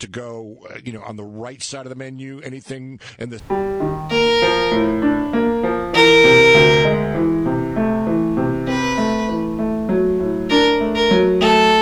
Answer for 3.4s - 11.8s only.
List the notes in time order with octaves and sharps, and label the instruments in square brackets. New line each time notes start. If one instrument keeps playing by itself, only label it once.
[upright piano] G3
D#3
[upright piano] A#3 [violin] A#4
[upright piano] F3
A2
D4
A#3
F3
[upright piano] E3 [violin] A#4
[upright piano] C3
D2
G#3
E3
C3
A3
E3
C3
[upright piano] C4 [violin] B4
[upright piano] A3
E3
A3
F#3
A2
[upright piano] D4 [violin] A#4
[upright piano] A3
[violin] A#4
[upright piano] F#3
[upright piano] A3 [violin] A4